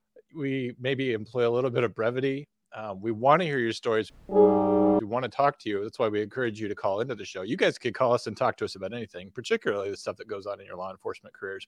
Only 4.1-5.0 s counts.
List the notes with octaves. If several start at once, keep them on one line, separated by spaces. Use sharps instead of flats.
G#2 G3 G#4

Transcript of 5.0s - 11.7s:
We want to talk to you. That's why we encourage you to call into the show. You guys could call us and talk to us about anything, particularly the stuff that goes on in your law enforcement careers.